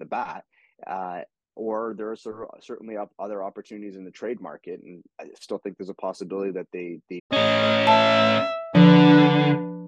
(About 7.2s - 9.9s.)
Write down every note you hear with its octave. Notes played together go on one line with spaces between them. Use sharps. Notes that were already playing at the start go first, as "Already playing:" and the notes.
A2 C#4 D#5
E5 A5
D3 F3 D4 B4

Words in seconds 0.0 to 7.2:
bat. Uh, or there are certainly other opportunities in the trade market, and I still think there's a possibility that they they